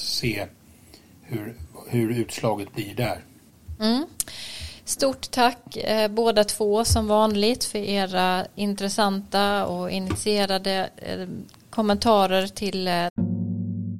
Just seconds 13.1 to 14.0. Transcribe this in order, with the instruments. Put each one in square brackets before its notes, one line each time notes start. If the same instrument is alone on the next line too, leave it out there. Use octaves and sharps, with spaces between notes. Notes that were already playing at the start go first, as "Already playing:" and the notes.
[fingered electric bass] G#2 F3 F#3 A#3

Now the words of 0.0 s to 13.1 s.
se hur, hur utslaget blir där. Mm. Stort tack eh, båda två som vanligt för era intressanta och initierade eh, kommentarer till eh,